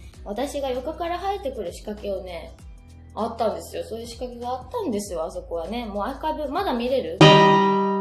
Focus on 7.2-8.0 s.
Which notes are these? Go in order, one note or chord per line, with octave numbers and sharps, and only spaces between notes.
G3 D#5 A#5 B5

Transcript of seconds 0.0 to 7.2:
私が床から生えてくる仕掛けをね、あったんですよ。そういう仕掛けがあったんですよ、あそこはね。もうアーカイブ、まだ見れる？